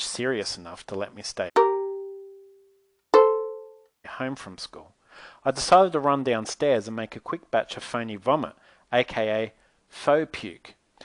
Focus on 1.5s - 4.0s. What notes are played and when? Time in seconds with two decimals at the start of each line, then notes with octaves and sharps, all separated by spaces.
1.56 G4 A#4
3.14 A4 C5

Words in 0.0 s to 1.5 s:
serious enough to let me stay